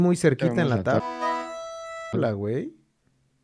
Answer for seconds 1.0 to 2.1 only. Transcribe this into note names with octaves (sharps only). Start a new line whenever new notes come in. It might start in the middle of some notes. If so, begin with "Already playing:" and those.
Already playing: B3 E4
D#5
E5